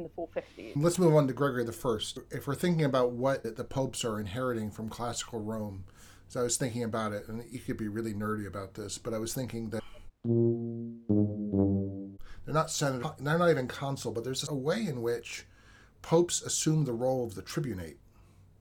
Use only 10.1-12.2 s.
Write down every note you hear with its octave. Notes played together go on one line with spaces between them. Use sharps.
A#2
G#2
G2